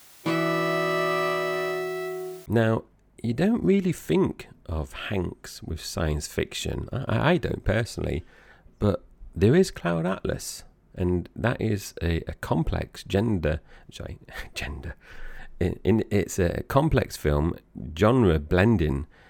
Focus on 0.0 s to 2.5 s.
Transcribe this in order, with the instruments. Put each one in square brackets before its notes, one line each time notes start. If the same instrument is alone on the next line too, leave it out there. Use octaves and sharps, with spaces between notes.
[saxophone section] B2 D#4 D5 [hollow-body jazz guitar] E3 [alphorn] F#4 [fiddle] E5